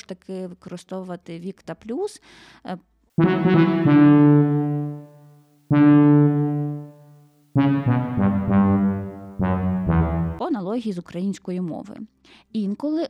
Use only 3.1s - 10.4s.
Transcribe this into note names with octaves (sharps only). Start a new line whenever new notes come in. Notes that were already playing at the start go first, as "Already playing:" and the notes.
E3
F#3
F#3
E3
D3
D3
C#3
B2
G2
G2
F#2
E2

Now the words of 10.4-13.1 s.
по аналогії з української мови. Інколи